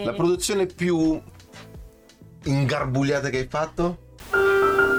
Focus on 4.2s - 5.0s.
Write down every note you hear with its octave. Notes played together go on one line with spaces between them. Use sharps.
G4 F6
E6
F6